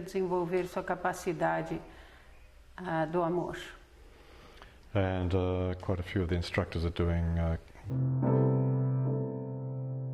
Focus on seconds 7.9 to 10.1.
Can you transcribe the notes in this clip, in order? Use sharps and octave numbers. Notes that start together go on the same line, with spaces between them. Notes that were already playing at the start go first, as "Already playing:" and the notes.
Already playing: F1 F2 C3 E3
C3 G3 B3 E4 A4
C3 G3 B3 E4 A4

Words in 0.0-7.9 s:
desenvolver sua capacidade ah, do amor. And uh, quite a few of the instructors are doing uh,